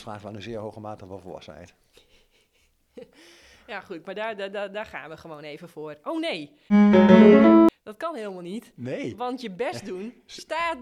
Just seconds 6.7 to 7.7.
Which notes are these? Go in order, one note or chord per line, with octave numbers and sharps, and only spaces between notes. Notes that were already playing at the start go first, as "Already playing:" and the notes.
Already playing: G#3
F#3
F#3 A3
G#3
C#4
E4